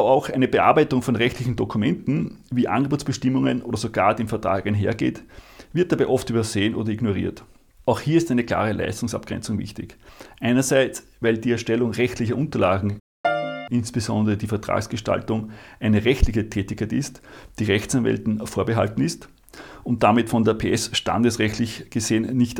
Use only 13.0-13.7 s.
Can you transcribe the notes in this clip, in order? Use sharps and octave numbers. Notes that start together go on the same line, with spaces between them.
D#3 D5 F5
C4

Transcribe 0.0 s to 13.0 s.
auch eine Bearbeitung von rechtlichen Dokumenten wie Angebotsbestimmungen oder sogar dem Vertrag einhergeht, wird dabei oft übersehen oder ignoriert. Auch hier ist eine klare Leistungsabgrenzung wichtig. Einerseits, weil die Erstellung rechtlicher Unterlagen,